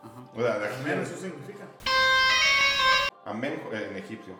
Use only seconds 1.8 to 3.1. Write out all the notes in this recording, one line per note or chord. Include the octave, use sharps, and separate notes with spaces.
C5
D#5
C#5
C#5
C5
C#5